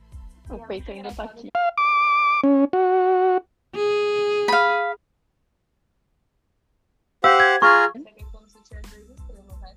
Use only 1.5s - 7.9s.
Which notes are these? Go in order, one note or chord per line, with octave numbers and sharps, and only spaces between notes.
F5
D6
C#4
F#4
G#4
F5 B5
G4 C5 F5 F#5 E6
G#6
F4 G#4 A#5 C#6 F6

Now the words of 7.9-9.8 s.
Essa questão do sutiã é dois extremos, né?